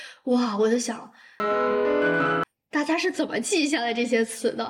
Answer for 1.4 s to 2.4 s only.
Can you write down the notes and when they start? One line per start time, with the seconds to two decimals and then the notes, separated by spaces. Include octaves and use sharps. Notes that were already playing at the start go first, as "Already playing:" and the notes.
Already playing: G#3 E6
1.50 B3
1.67 G#3
1.85 D4
2.02 E3 F#6
2.14 F#6
2.19 C#3 E6
2.25 F#6